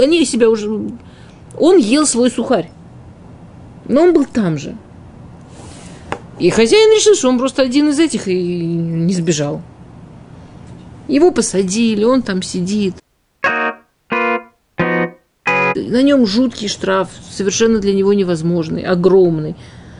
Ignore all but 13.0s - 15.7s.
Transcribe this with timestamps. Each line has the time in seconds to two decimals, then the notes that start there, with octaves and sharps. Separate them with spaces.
13.44 A#3 D#4 F#4 C#5
14.12 A#3 F4 B4
14.80 F3 B3 D#4 F#4
15.47 C#3 F#3 C#4 G#4 B4